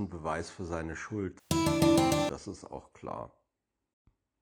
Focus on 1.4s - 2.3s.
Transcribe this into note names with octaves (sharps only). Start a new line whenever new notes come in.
E4
D4
D4
C4
D4